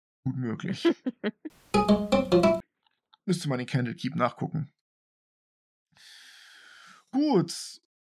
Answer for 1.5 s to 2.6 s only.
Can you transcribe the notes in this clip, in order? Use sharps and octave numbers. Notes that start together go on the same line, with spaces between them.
G#4
G#3
C4
F3
E4